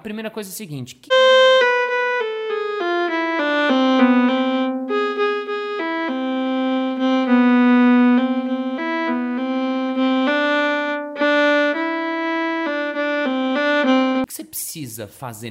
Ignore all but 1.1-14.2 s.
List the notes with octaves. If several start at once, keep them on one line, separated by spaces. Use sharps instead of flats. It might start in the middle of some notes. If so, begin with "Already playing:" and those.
Already playing: C5
B4
B4
A4
G#4
F4
E4
D4
C4
B3
C4
G#4
G#4
G#4
E4
C4
C4
B3
C4
C4
E4
B3
C4
C4
D4
D4
E4
D4
D4
C4
D4
C4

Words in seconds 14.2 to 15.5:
que você precisa fazer